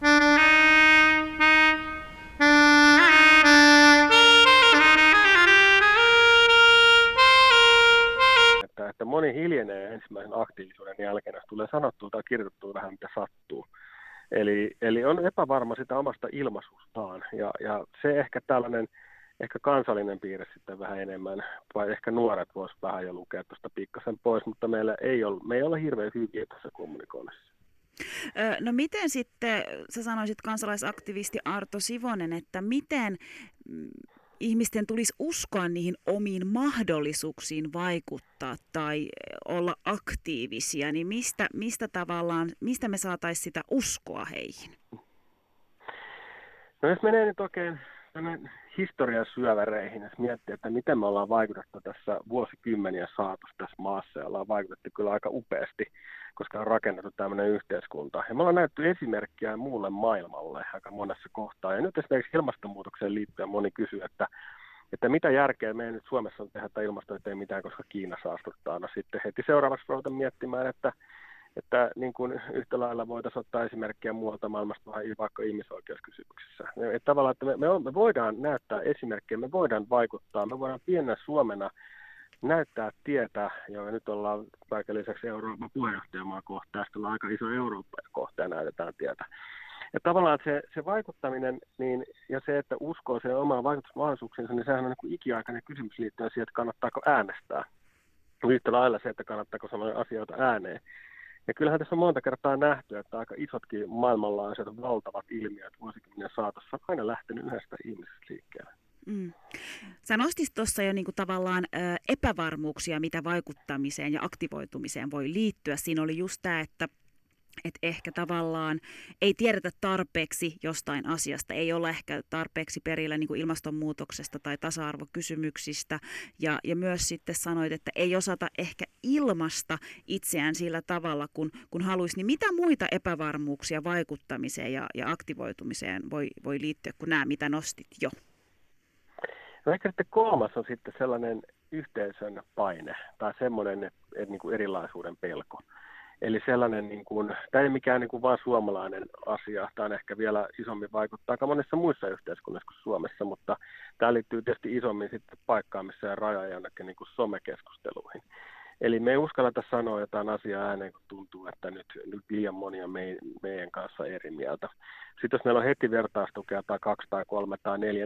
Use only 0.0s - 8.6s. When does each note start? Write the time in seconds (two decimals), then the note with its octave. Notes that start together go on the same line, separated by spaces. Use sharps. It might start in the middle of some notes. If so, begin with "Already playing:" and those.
0.04 D4
0.20 D4
0.37 D#4
1.40 D#4
2.41 D4
3.00 F4
3.10 D#4
3.44 D4
4.11 A#4
4.46 C5
4.63 A#4
4.74 D4
4.80 D#4
4.97 D#4
5.13 G#4
5.25 G4
5.36 F4
5.47 G4
5.81 G#4
5.98 A#4
6.49 A#4
7.18 C5
7.51 A#4
8.19 C5
8.37 A#4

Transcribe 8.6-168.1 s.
että, että moni hiljenee ensimmäisen aktiivisuuden jälkeen, jos tulee sanottua tai kirjoitettua vähän mitä sattuu. Eli, eli on epävarma sitä omasta ilmaisustaan ja, ja se ehkä tällainen ehkä kansallinen piirre sitten vähän enemmän, vai ehkä nuoret voisivat vähän jo lukea tuosta pikkasen pois, mutta meillä ei ole, me ei ole hirveän hyviä tässä kommunikoinnissa. No miten sitten, sä sanoisit kansalaisaktivisti Arto Sivonen, että miten ihmisten tulisi uskoa niihin omiin mahdollisuuksiin vaikuttaa tai olla aktiivisia, niin mistä, mistä tavallaan, mistä me saataisiin sitä uskoa heihin? No jos menee nyt oikein historian syöväreihin, jos miettii, että miten me ollaan vaikutettu tässä vuosikymmeniä saatossa tässä maassa, ja ollaan vaikutettu kyllä aika upeasti, koska on rakennettu tämmöinen yhteiskunta. Ja me ollaan näytetty esimerkkiä muulle maailmalle aika monessa kohtaa. Ja nyt esimerkiksi ilmastonmuutokseen liittyen moni kysyy, että että mitä järkeä meidän nyt Suomessa on tehdä, että ilmasto ei mitään, koska Kiina saastuttaa. No sitten heti seuraavaksi ruvetaan miettimään, että että niin kuin yhtä lailla voitaisiin ottaa esimerkkejä muualta maailmasta vaikka ihmisoikeuskysymyksissä. Että tavallaan, että me, me, on, me voidaan näyttää esimerkkejä, me voidaan vaikuttaa, me voidaan pienenä Suomena näyttää tietä, ja nyt ollaan kaiken lisäksi Euroopan puheenjohtajamaa kohta, tästä on aika iso Eurooppa kohta ja näytetään tietä. Ja tavallaan se, se vaikuttaminen niin, ja se, että uskoo sen omaan vaikutusmahdollisuuksiinsa, niin sehän on niin ikiaikainen kysymys liittyen siihen, että kannattaako äänestää. Yhtä lailla se, että kannattaako sanoa asioita ääneen. Ja kyllähän tässä on monta kertaa nähty, että aika isotkin maailmanlaajuiset valtavat ilmiöt vuosikymmenen saatossa on aina lähtenyt yhdestä ihmisestä liikkeelle. Mm. Sä nostit tuossa jo niinku tavallaan ö, epävarmuuksia, mitä vaikuttamiseen ja aktivoitumiseen voi liittyä. Siinä oli just tämä, että että ehkä tavallaan ei tiedetä tarpeeksi jostain asiasta, ei olla ehkä tarpeeksi perillä niin kuin ilmastonmuutoksesta tai tasa-arvokysymyksistä. Ja, ja myös sitten sanoit, että ei osata ehkä ilmasta itseään sillä tavalla, kun, kun haluaisi. Niin mitä muita epävarmuuksia vaikuttamiseen ja, ja aktivoitumiseen voi, voi liittyä kuin nämä, mitä nostit jo? No ehkä sitten kolmas on sitten sellainen yhteisön paine tai semmoinen että niin kuin erilaisuuden pelko. Eli sellainen, niin kuin, tämä ei mikään niin kuin vain suomalainen asia, tämä on ehkä vielä isommin vaikuttaa aika monessa muissa yhteiskunnissa kuin Suomessa, mutta tämä liittyy tietysti isommin sitten paikkaamiseen ja rajoja jonnekin niin kuin somekeskusteluihin. Eli me ei uskalleta sanoa jotain asiaa ääneen, kun tuntuu, että nyt, nyt liian monia me, meidän kanssa eri mieltä. Sitten jos meillä on heti vertaistukea tai kaksi tai kolme tai neljä,